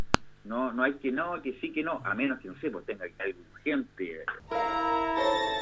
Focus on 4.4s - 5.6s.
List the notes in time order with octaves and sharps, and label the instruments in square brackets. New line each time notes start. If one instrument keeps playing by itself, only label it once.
[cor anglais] E4 [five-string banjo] A#4 F5 [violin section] A#5
[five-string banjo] A4 C5 C#5 [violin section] A5 A6 A#6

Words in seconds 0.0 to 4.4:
No, no hay que no, que sí, que no, a menos que, no sé, pues tenga algo urgente